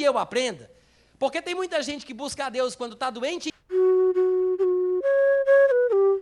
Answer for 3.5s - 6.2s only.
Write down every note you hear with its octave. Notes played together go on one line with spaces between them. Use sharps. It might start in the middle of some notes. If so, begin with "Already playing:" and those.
F#4
F#4
G4
F#4
C#5
C#5
C#5
B4
A#4
G4